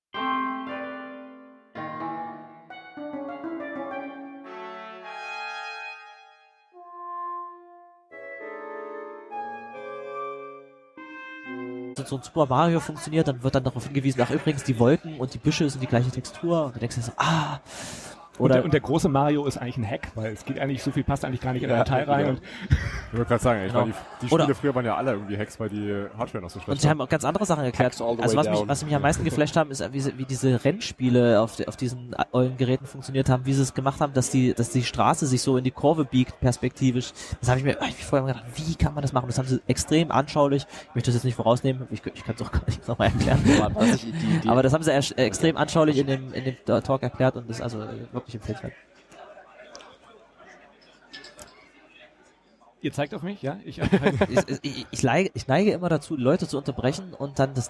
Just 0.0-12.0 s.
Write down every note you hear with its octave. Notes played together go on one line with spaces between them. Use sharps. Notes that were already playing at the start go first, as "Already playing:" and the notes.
A3 C4 G4 A4 C6
B4 D5 F5
D#3 A#3 F4
E3
F#5
D4
C#4
F5
E4
D5
C#4
G5
F#3 A3
A4 D#5 F5 G5 G#5
F4
E2 C#4 C#5 E5
A3 D4 D#4 F4 G#4 A4
E2 A2 A#3 G#5
C#3 C5 D6
D#4 C5
B2 C4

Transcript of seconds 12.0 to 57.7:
so ein Super Mario funktioniert, dann wird dann darauf hingewiesen, ach übrigens, die Wolken und die Büsche sind die gleiche Textur und du denkst dir so, ah, Und oder der, und der große Mario ist eigentlich ein Hack, weil es geht eigentlich, so viel passt eigentlich gar nicht in der Ja, Datei rein. ja. Und Ich wollte gerade sagen, ich Genau. war die, die Spiele Oder- früher waren ja alle irgendwie Hacks, weil die Hardware noch so schlecht Und sie war. haben auch ganz andere Sachen erklärt. Also was mich, was mich am meisten geflasht haben, ist, wie, sie, wie diese Rennspiele auf, de, auf diesen ollen Geräten funktioniert haben, wie sie es gemacht haben, dass die, dass die Straße sich so in die Kurve biegt, perspektivisch. Das habe ich mir hab ich vorher gedacht, wie kann man das machen? Das haben sie extrem anschaulich. Ich möchte das jetzt nicht vorausnehmen, ich, ich kann es auch gar nicht nochmal erklären. die, die, Aber das haben sie erst, äh, extrem anschaulich in dem, in dem Talk erklärt und das ist also äh, wirklich empfehlenswert. ihr zeigt auf mich, ja? Ich, ich, ich, ich, neige, ich neige immer dazu, Leute zu unterbrechen und dann das